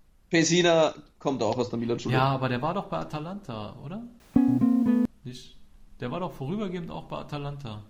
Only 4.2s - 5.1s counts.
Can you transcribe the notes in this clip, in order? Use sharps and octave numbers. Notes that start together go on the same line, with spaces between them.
B3 C#4
B2
A#3 C4
A3 B3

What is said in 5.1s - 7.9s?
Nicht? Der war doch vorübergehend auch bei Atalanta.